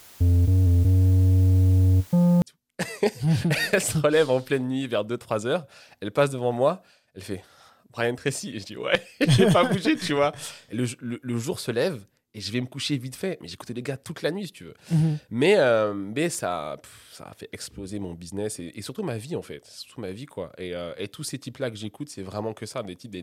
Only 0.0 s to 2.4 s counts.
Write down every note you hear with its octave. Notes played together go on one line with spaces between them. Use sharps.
F2
F#2
F2
F#2
F3